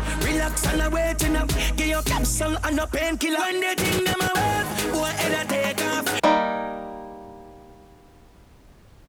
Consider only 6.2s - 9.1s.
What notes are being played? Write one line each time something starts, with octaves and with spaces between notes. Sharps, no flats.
G3 A#3 D#4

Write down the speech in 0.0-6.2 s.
Relax and a waiting up. Get your capsule and a painkiller. When they think them a wave, boy head a take off.